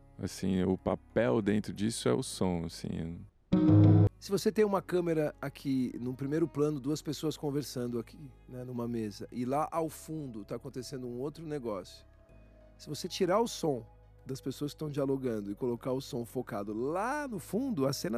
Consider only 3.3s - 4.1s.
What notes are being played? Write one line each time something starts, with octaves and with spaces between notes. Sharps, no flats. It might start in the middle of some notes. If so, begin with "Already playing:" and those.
F#3 D#4
G#2 E3
E3 B3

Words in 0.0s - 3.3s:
Assim, o papel dentro disso é o som, assim.